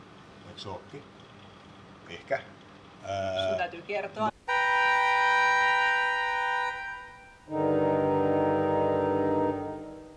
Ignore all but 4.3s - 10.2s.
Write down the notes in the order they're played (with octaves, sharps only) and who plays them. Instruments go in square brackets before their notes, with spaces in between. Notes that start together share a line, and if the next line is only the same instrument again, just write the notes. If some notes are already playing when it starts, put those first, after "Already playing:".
[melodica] B4 G5 A#5
[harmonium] G2 D3 D#3 D#4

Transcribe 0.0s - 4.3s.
Eikö se olekin? Ehkä. Sun täytyy kertoa,